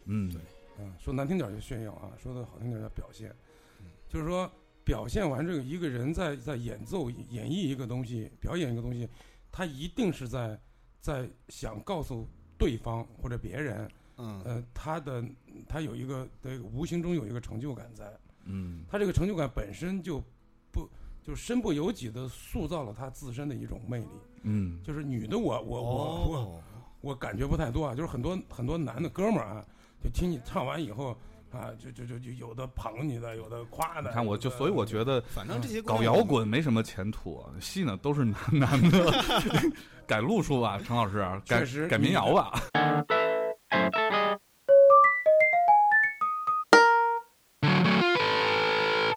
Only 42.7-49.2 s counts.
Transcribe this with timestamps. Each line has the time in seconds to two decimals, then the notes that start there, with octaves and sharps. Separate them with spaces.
42.75 D#2 D3 D#3 F#5 G#5
43.10 A4 B4 E5
43.72 F#2 A2 D#3 C5 E5 G#5
43.93 A4 A#4 E5
44.10 G3 G#4 D#5
44.69 C#5
44.90 D6
45.04 B6
45.26 D#5
45.41 C7
45.53 F5
45.68 G#5
45.92 A6
46.03 C#7
46.21 D#6
46.47 D#6
46.73 A#4
47.63 D3 F#3
47.85 F#3 A3
48.01 F4
48.15 A4 B4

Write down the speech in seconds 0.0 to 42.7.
嗯，对嗯，说难听点儿就炫耀啊，说的好听点叫表现。嗯就是说表现完这个一个人在在演奏演绎一个东西，表演一个东西，他一定是在在想告诉对方或者别人，嗯。呃，他的他有一个的无形中有一个成就感在，嗯。他这个成就感本身就不就身不由己的塑造了他自身的一种魅力。嗯，就是女的我，我我我哦，我感觉不太多啊，就是很多很多男的哥们儿啊，就听你唱完以后啊，就就就就有的捧你的，有的夸的。你看我就，所以我觉得反正这些搞摇滚没什么前途，戏呢都是男 男的，改路数吧，陈老师，改改民谣吧。